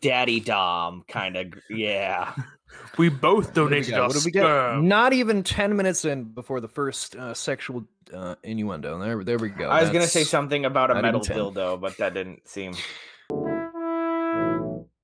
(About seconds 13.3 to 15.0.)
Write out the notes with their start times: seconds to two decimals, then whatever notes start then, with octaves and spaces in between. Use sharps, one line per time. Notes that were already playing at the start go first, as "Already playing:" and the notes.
Already playing: F#1 E2 D3 A3
13.44 E4
13.74 E4
14.33 B1 A2 E3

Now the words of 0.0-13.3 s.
daddy Dom kind of yeah. We both What we donated got? our What do we get? sperm. Not even ten minutes in before the first uh, sexual uh, innuendo. There, there we go. I was gonna That's- say something about a not even metal 10. dildo, but that didn't seem